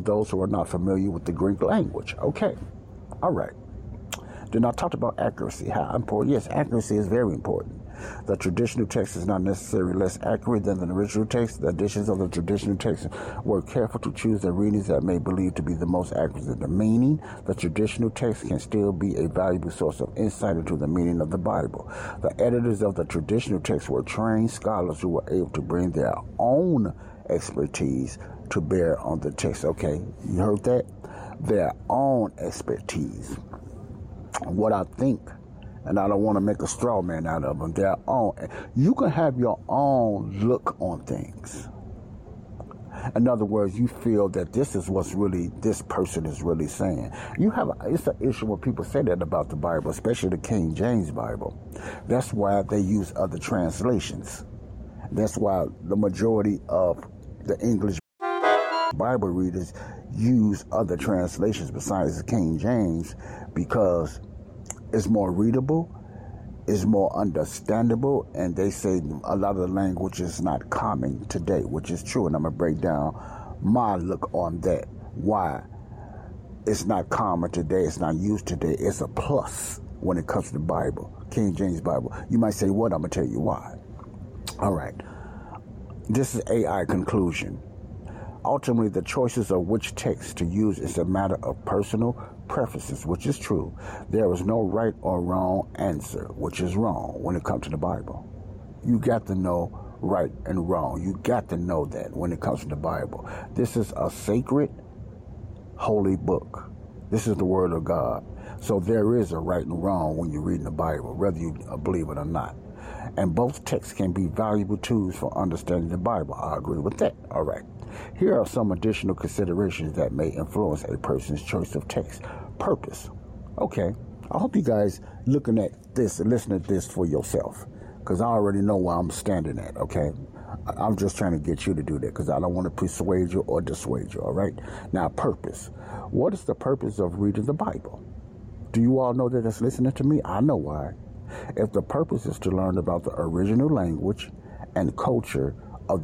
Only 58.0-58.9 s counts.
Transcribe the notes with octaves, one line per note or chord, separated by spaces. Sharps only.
F4 G4
D#4 E4 F#4 G#4 B4 C5
E5
E4 F6